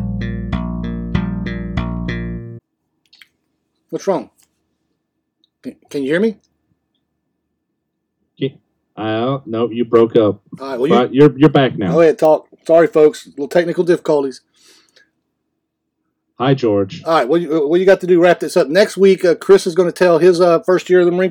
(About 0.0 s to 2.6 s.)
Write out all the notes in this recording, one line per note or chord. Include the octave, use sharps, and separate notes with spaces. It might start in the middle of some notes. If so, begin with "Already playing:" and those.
Already playing: A#1 G3
A#2
A#1
A#2
A#1 F3 G3
A#2
A#1
A#2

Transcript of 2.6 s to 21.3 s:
What's wrong? Can, can you hear me? Uh, no, you broke up. All right. Well, you, But you're you're back now. Go ahead, talk. Sorry, folks. Little technical difficulties. Hi, George. All right, what you, what you got to do? Wrap this up. Next week, uh, Chris is going to tell his uh, first year of the Marine